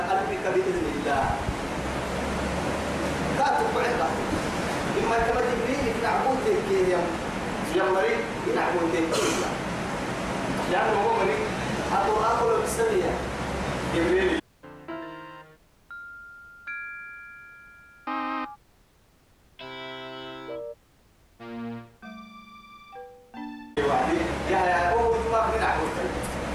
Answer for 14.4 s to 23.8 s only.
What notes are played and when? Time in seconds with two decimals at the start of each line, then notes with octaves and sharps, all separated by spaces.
14.63 F2 D3 C5
14.88 D#2 E4 F4 C5 A#5 F6
15.02 D#3 A6
15.91 F6
16.67 F6 G#6 D7
18.07 C4 D#4 G#5 D6
19.61 C3 E4
20.48 A#4 D5
21.39 A#2 A#3
22.02 G3 A3 D6
22.92 B4 G5
23.34 A#3 D4 A5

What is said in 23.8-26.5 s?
يوعدي يا يا هو ما بنعبون